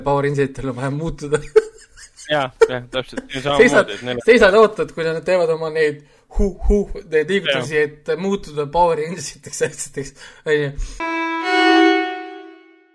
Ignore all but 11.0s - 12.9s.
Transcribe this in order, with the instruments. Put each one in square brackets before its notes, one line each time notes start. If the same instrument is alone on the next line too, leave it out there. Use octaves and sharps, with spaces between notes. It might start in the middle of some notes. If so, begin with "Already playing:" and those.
Already playing: [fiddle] E4
[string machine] E4 G4 [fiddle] F#4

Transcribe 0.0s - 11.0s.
Power Rangeritel on vaja muutuda jah, jah, täpselt. seisad, seisad, ootad, kui nad teevad oma neid huh-huh neid liigutusi, et muutuda Power Rangersiteks asjadeks, onju.